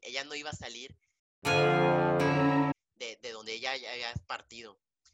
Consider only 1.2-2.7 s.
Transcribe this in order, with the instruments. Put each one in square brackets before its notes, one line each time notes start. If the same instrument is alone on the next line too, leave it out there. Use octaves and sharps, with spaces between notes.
[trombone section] F2 [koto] D3 F4 G#5
[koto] D3 E4 [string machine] C#4 A#5 E6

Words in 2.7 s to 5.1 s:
de, de donde ella había partido.